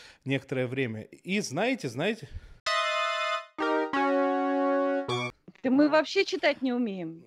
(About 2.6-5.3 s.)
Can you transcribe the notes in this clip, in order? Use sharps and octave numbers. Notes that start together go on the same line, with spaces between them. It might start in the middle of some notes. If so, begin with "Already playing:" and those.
D#5 E5 C6 D#6 F#6 A6
D#4 G4 A#4
C#4 F#4
B2 C#6 D6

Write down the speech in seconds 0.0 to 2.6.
некоторое время. И знаете, знаете,